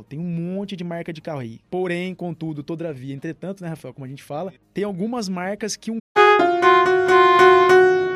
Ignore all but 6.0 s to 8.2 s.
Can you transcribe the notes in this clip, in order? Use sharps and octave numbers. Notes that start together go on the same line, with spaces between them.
F#4 G#4
F4
F4 F#4
F#4
F4 F#4
F#4
F#4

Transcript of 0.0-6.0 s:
Tem um monte de marca de carro aí. Porém, contudo, todavia, entretanto, né, Rafael, como a gente fala, tem algumas marcas que um